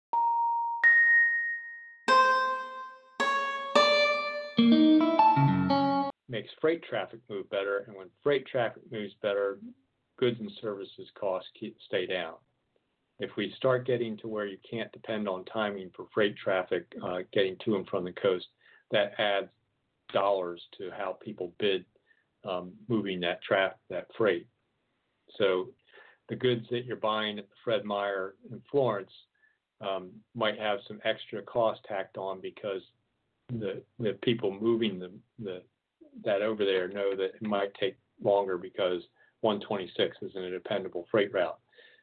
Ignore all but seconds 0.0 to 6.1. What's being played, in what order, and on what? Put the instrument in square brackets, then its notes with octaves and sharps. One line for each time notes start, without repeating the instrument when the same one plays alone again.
[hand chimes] A#5
A#6
[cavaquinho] C5
C#5
D5
[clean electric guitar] A#3
D#4
E4
A5
C#3
F#2
C#4